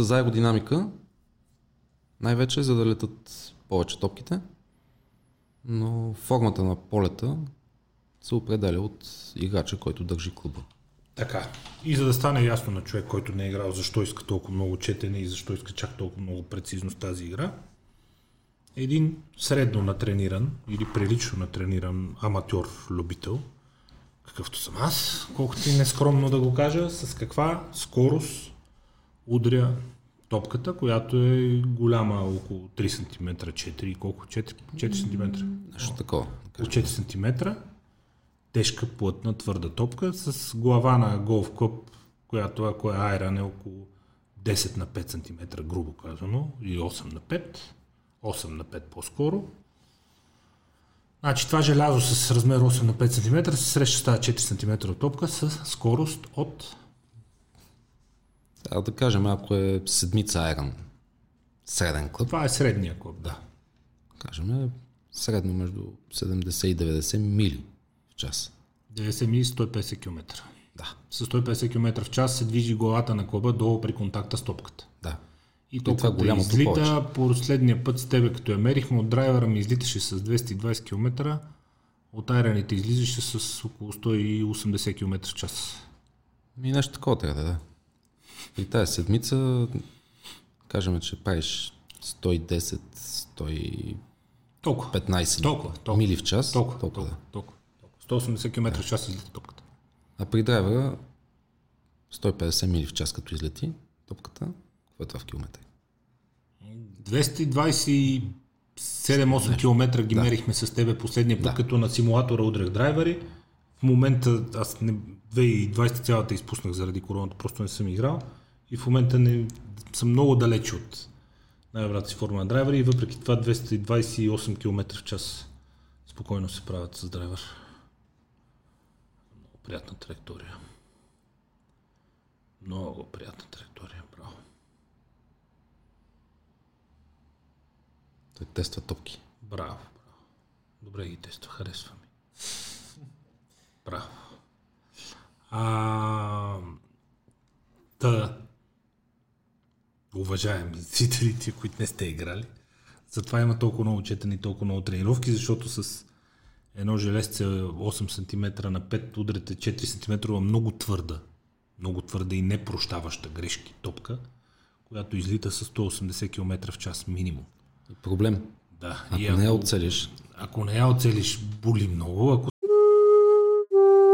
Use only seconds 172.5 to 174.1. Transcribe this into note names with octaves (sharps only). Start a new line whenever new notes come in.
G4
G#4
G4